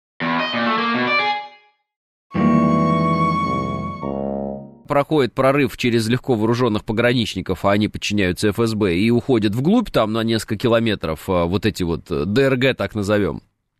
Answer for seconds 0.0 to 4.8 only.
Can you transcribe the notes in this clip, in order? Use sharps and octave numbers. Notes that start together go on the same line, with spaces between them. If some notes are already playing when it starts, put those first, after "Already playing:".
E2
D#5
A#2
A3
A#3
B2
D5
G#4
F2 D#3 E3 G3 G#3 A#3 C#6
C2
C#2 A#5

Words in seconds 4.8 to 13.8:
проходит прорыв через легко вооруженных пограничников, а они подчиняются ФСБ, и уходят вглубь там на несколько километров, э, вот эти вот э, ДРГ, так назовем,